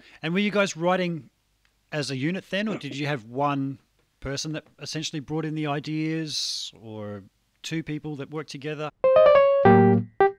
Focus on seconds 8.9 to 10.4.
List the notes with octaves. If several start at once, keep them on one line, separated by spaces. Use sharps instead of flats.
C5
D#5
D5
C#5
A2 F#3 A#3 G4
G4